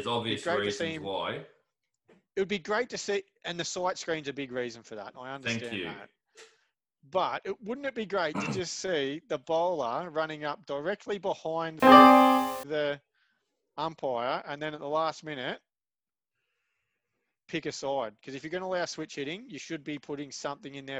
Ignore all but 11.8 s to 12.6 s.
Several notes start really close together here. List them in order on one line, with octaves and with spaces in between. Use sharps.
C4 G#4 D5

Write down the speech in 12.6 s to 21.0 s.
the umpire and then at the last minute pick a side? Because if you're going to allow switch hitting, you should be putting something in there